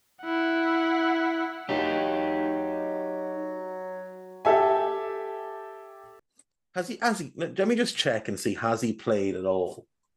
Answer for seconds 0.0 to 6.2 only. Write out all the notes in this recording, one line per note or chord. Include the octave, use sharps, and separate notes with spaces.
E4 F#5
F#3 D#4 G4
G4 A4 E5 G#5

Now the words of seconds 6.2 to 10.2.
Has he? Has he? Let me just check and see. Has he played at all?